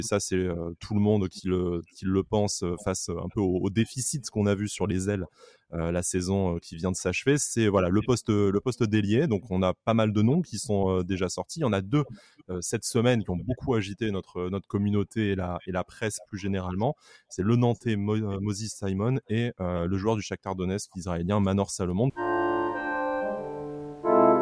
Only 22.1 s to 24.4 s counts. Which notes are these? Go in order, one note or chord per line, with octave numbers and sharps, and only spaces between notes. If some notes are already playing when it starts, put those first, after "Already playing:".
A2 D4 F4 A#5 G6
D4 C5 G5
G3 G#3
D3
C3 G#3 E4 F4 A4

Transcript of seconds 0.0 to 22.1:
et ça c'est tout le monde qui le pense face un peu au, déficit qu'on a vu sur les ailes la saison qui vient de s'achever. C'est voilà le poste le poste. Donc on a pas mal de noms qui sont déjà sortis. Il y en a deux cette semaine qui ont beaucoup agité notre notre communauté et la et la presse plus généralement. C'est le Nantais Moses Simon et le joueur du Shakhtar Donetsk israélien Manor Salomon.